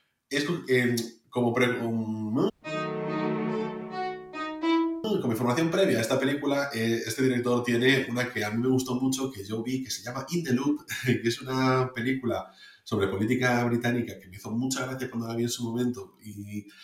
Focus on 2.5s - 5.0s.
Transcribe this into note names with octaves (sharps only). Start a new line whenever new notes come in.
D#3 F#3 A3 D#4
D#4
A4
F#4
D#4
E4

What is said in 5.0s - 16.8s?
como información previa a esta película, eh, este director tiene una que a mí me gustó mucho, que yo vi, que se llama In the Loop, que es una película sobre política británica que me hizo mucha gracia cuando la vi en su momento y